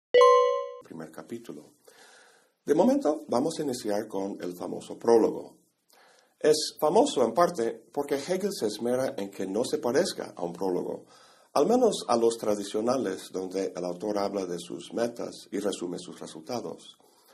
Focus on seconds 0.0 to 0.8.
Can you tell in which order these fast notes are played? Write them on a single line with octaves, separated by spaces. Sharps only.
B4 C#5 C6